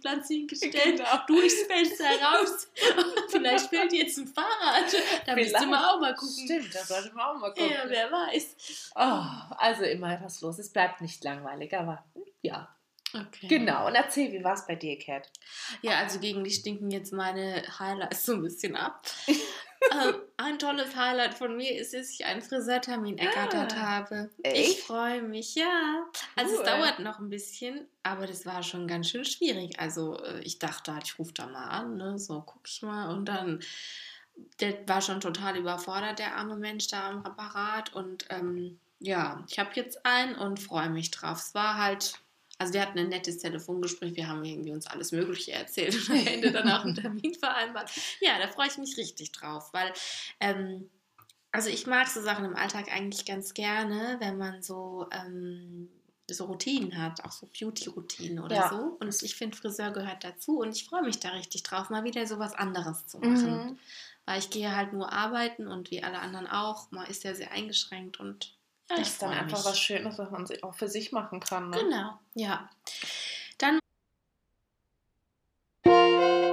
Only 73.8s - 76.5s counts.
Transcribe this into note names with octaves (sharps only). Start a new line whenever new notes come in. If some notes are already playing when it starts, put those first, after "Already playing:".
F4 A#4 F5
C5 F#5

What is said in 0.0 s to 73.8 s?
Pflanze hingestellt, genau. durchs Fenster raus. Vielleicht fällt jetzt ein Fahrrad. Da müsste man auch mal gucken. Stimmt, da sollte man auch mal gucken. Ja, wer weiß. Oh, also immer was los. Es bleibt nicht langweilig, aber ja. Okay. Genau, und erzähl, wie war es bei dir, Kat? Ja, also gegen die stinken jetzt meine Highlights so ein bisschen ab. ähm, ein tolles Highlight von mir ist, dass ich einen Friseurtermin ergattert Ah, habe. echt? Ich freue mich, ja. Also Cool. es dauert noch ein bisschen, aber das war schon ganz schön schwierig. Also äh, ich dachte halt, ich rufe da mal an, ne? so gucke ich mal und dann, der war schon total überfordert, der arme Mensch da am Apparat und ähm, ja, ich habe jetzt einen und freue mich drauf. Es war halt, also wir hatten ein nettes Telefongespräch, wir haben irgendwie uns alles Mögliche erzählt und am Ende dann auch einen Termin vereinbart. Ja, da freue ich mich richtig drauf, weil ähm, also ich mag so Sachen im Alltag eigentlich ganz gerne, wenn man so, ähm, so Routinen hat, auch so Beauty-Routinen oder Ja. so. Und ich finde, Friseur gehört dazu und ich freue mich da richtig drauf, mal wieder so was anderes zu machen. Mhm. Weil ich gehe halt nur arbeiten und wie alle anderen auch, man ist ja sehr eingeschränkt und ja, Das ist dann einfach mich. was Schönes, was man sich auch für sich machen kann. Ne? Genau, ja. Dann